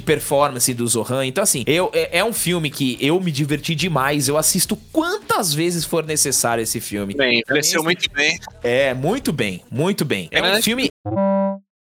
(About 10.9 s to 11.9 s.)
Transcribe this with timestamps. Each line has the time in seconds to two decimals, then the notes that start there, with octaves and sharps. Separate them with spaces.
11.05 G#2
11.11 A2
11.16 G3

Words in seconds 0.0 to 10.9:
performance do Zohan, então assim, eu, é, é um filme que eu me diverti demais demais. Eu assisto quantas vezes for necessário esse filme. Bem, cresceu muito bem. É, muito bem, muito bem. É, é um filme.